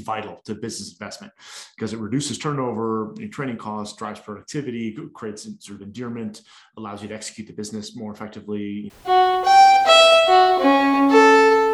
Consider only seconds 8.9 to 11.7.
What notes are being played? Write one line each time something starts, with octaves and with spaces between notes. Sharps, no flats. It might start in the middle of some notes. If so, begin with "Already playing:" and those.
F#4
G5
E5
F#4
C#4
A4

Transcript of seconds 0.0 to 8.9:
vital to business investment because it reduces turnover, training costs, drives productivity, creates sort of endearment, allows you to execute the business more effectively, you